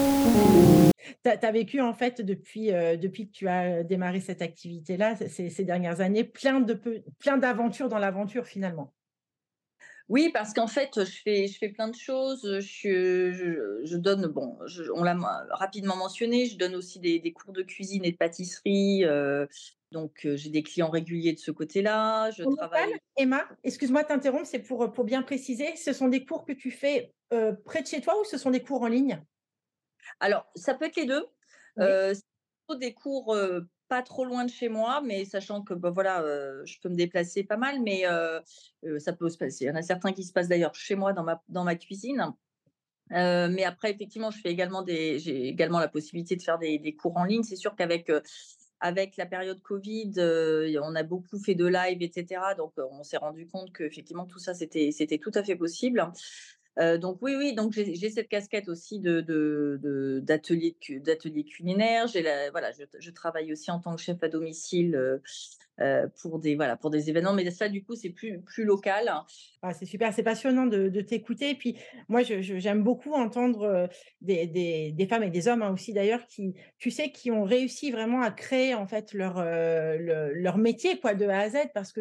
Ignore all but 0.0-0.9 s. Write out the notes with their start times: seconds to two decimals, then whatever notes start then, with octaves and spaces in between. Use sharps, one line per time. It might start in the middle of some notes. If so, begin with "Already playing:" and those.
Already playing: C#4
0.25 A#3
0.34 G#3
0.44 F#3
0.55 F3
0.65 D#3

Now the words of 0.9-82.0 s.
Tu as, vécu en fait depuis, euh, depuis que tu as démarré cette activité-là, ces, ces, dernières années, plein de plein d'aventures dans l'aventure finalement. Oui, parce qu'en fait, je fais, je fais plein de choses. Je, je, donne, bon, on l'a rapidement mentionné, je donne aussi des, des, cours de cuisine et de pâtisserie. Euh, donc, euh, j'ai des clients réguliers de ce côté-là. Je travaille. Emma, excuse-moi de t'interrompre, c'est pour, pour bien préciser. Ce sont des cours que tu fais euh, près de chez toi ou ce sont des cours en ligne? Alors, ça peut être les deux. Euh, des cours euh, pas trop loin de chez moi, mais sachant que bah, voilà, je peux me déplacer pas mal, mais ça peut se passer. Il y en a certains qui se passent d'ailleurs chez moi dans ma, dans ma cuisine. mais après, effectivement, je fais également des, j'ai également la possibilité de faire des, des cours en ligne. C'est sûr qu'avec avec la période Covid, euh, on a beaucoup fait de live, etc. Donc, euh, on s'est rendu compte qu'effectivement, tout ça, c'était, c'était tout à fait possible. Euh, donc oui, oui, donc j'ai cette casquette aussi de d'atelier culinaire. J'ai voilà, je, je, travaille aussi en tant que chef à domicile euh, euh, pour des voilà pour des événements, mais ça du coup c'est plus plus local. Ah, c'est super, c'est passionnant de, t'écouter. Et puis moi, j'aime je, beaucoup entendre des, des, femmes et des hommes hein, aussi d'ailleurs qui, tu sais, qui ont réussi vraiment à créer en fait leur leur métier quoi de A à Z parce que